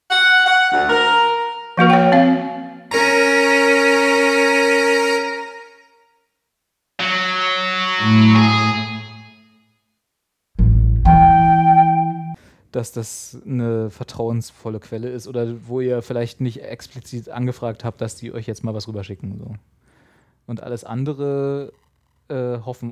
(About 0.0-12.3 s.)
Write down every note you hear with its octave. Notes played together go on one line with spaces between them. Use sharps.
F#5
F#5
D2
A#4
F3 A#3 F#4 B4
C#5 G5
C4 F5
C#4 A#4 A#5
F#3
A2
G#4
A1 E2
E3 G5